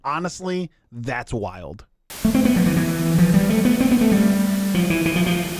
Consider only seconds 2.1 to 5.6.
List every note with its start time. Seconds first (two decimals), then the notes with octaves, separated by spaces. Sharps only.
2.25 A3
2.35 C4
2.45 B3
2.56 F3
2.66 E3
2.76 E3
3.18 F3
3.34 G3
3.50 A3
3.65 B3
3.80 C4
3.91 B3
4.01 A3
4.12 G3
4.74 F3
4.90 E3
5.06 E3
5.16 F3
5.26 F3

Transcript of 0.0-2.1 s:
Honestly, that's wild.